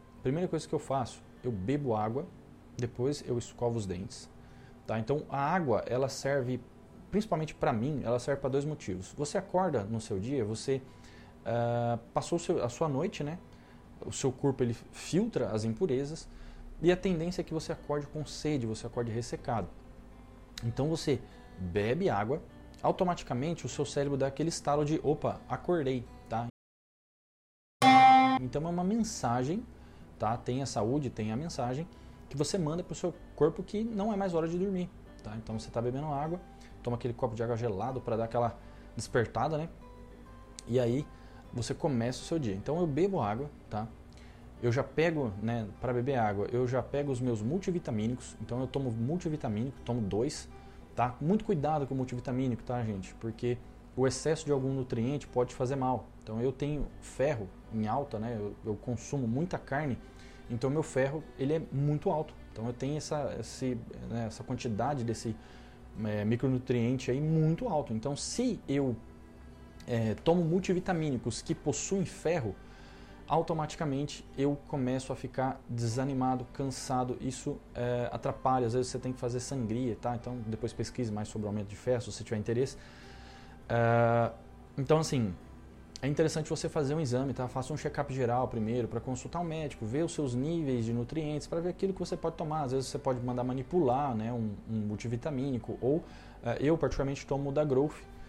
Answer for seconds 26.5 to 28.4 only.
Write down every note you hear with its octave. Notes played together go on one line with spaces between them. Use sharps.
C4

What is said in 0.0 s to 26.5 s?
primeira coisa que eu faço, eu bebo água, depois eu escovo os dentes, tá? Então a água, ela serve, principalmente para mim, ela serve para dois motivos. Você acorda no seu dia, você uh, passou seu, a sua noite, né? O seu corpo ele filtra as impurezas e a tendência é que você acorde com sede, você acorde ressecado. Então você bebe água, automaticamente o seu cérebro dá aquele estalo de opa, acordei, tá?